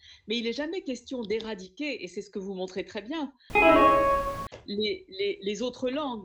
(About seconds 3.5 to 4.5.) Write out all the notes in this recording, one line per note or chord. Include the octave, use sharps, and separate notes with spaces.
G#4
E4
D#4
C#5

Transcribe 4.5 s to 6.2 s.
les, les, autres langues.